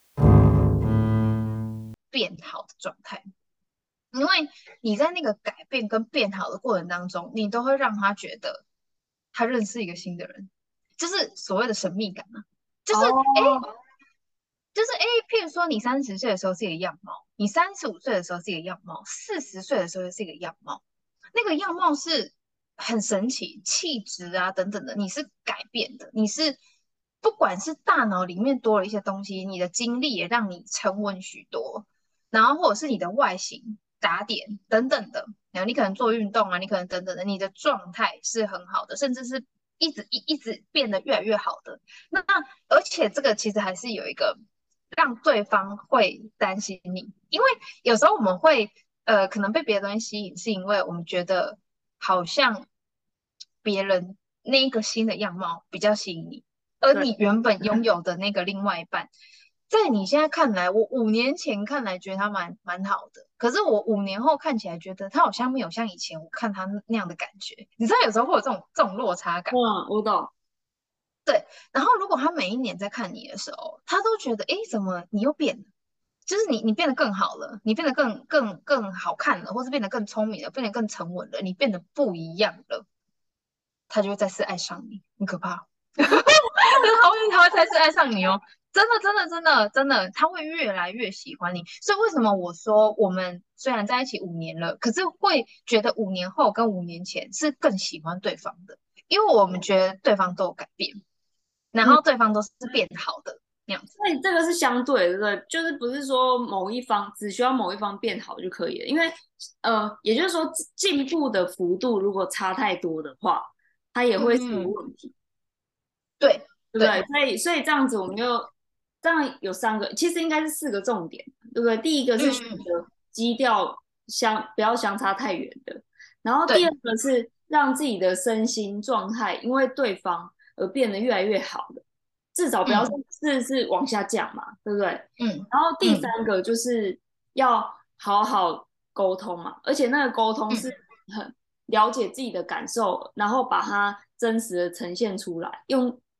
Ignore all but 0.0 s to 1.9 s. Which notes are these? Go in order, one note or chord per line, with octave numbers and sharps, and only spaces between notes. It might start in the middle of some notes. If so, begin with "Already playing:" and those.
G#1 D2
A2